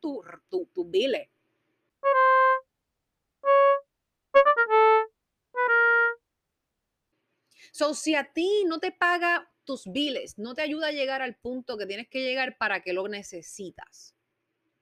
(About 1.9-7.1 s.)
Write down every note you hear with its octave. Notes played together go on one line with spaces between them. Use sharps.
C#5
C5
C#5
C#5
D5
A#4
A4
B4
A#4